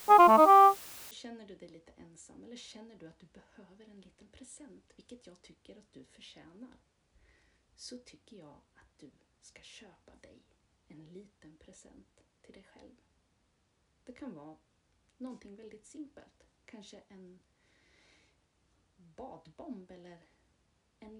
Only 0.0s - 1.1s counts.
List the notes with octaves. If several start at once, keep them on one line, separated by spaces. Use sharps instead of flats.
G#4
F4
A3
D#4
G4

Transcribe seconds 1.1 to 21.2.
känner du dig lite ensam eller känner du att du behöver en liten present, vilket jag tycker att du förtjänar, så tycker jag att du ska köpa dig en liten present till dig själv. Det kan vara någonting väldigt simpelt. Kanske en badbomb eller en